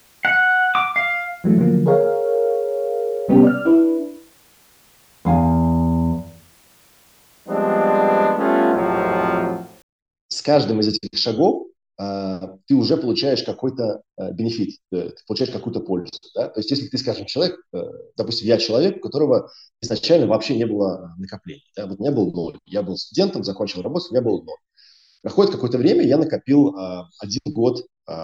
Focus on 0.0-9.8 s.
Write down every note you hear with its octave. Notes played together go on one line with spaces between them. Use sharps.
F#5
D6
F5
E3 F#3 A3
D3 F3 F#3 A#3
G#4 A#4 C#5 F5
C3 G3 B3 C#4 G4
D5 F6
D4 E4 B4
E2 F5 G#5
F3 G3 G#3 B3 C4 D4
G3 A3 B3 C#4 F4
A#1 F2 A2 C3 F3 F#3